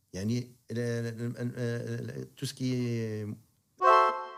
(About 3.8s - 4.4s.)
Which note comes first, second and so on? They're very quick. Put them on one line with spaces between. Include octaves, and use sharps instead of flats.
F#4 C5 E5 A4 C6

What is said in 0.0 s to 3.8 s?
يعني tout ce qui